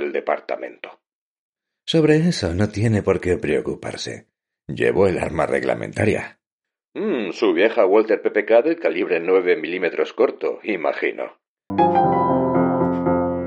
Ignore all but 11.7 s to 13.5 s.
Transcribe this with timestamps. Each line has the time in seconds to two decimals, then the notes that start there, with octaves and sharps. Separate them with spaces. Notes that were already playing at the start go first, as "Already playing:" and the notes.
Already playing: G2
11.78 F3 G#5
11.95 G5
12.04 F1
12.12 B5
12.29 C3
12.55 F2
12.80 F2
13.06 F2